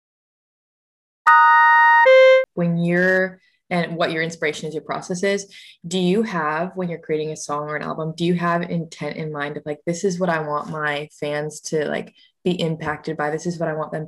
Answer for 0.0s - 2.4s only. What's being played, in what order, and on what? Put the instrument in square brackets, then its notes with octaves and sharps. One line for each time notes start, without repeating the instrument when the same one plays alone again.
[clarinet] A#5 [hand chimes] D#6 F#6 A#6
[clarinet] C5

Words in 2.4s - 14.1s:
when you're and what your inspiration is, your process is, do you have when you're creating a song or an album, do you have intent in mind of like this is what I want my fans to like be impacted by? This is what I want them